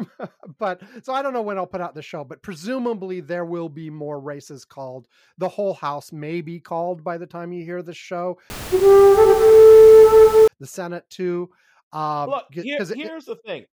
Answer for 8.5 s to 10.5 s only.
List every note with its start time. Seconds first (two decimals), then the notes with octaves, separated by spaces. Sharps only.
8.72 F#4
8.80 G4
9.16 A4
9.27 G4
9.37 A4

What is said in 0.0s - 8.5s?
but so I don't know when I'll put out the show, but presumably there will be more races called. The whole house may be called by the time you hear the show.